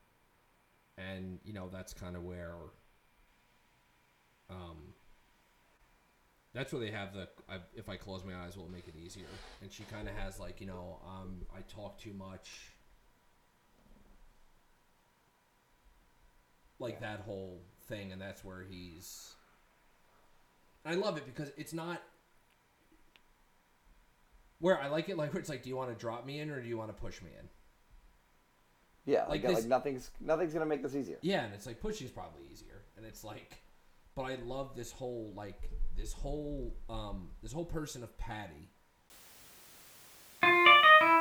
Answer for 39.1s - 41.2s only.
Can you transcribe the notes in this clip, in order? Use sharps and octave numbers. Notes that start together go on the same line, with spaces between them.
F4
D5
D#5
E4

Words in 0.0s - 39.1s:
and you know that's kind of where, um, that's where they have the I, if I close my eyes, will it make it easier? And she kind of has like you know um I talk too much, like that whole thing, and that's where he's. I love it because it's not where I like it, like where it's like, do you want to drop me in or do you want to push me in? Yeah Like like, like, nothing's nothing's gonna make this easier Yeah, and it's like pushing's probably easier, and it's like, but I love this whole like this whole um this whole person of Patti,